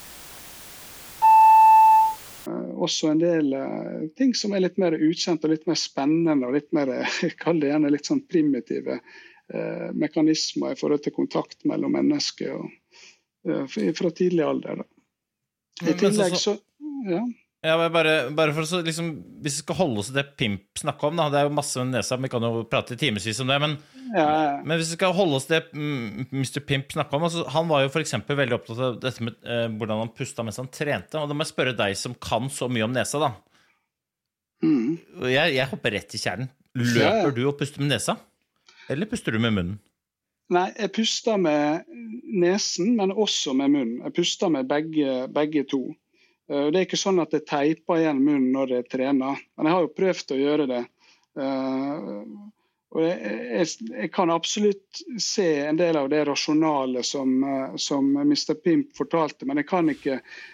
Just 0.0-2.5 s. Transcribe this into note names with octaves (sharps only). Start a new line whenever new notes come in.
A5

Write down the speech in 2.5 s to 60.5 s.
også, en del uh, ting som er litt mer ukjent og litt mer spennende og litt mer kall det gjerne litt sånn primitive eh, mekanismer i forhold til kontakt mellom mennesker og, eh, fra tidlig alder. Da. I tillegg så ja. Ja, bare, bare, for så, liksom, Hvis vi skal holde oss til det Pimp snakka om, da, det er jo masse med nesa, vi kan jo prate i timevis om det, men, ja. men, hvis vi skal holde oss til det Mr. Pimp snakka om altså, Han var jo f.eks. veldig opptatt av dette med eh, hvordan han pusta mens han trente. og Da må jeg spørre deg som kan så mye om nesa, da. Mm. Jeg, jeg, hopper rett i kjernen. Løper ja. du og puster med nesa? Eller puster du med munnen? Nei, jeg puster med nesen, men også med munnen. Jeg puster med begge, begge to. Eh, det er ikke sånn at jeg teiper igjen munnen når jeg trener, men jeg har jo prøvd å gjøre det. Eh, og jeg, jeg kan absolutt se en del av det rasjonale som, eh, som Mr. Pimp fortalte, men jeg kan ikke